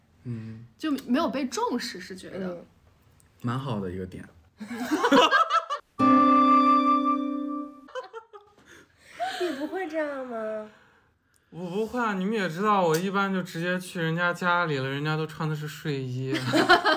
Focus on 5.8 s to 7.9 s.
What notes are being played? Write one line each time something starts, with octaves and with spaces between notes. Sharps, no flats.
C4 D4 D6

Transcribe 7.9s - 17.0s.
你不会这样吗？我不会啊，你们也知道，我一般就直接去人家家里了，人家都穿的是睡衣，